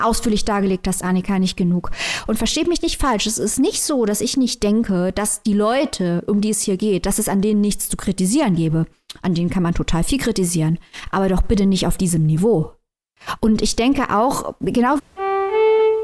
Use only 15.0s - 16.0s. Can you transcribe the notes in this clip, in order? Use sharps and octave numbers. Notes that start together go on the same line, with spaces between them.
G4
A4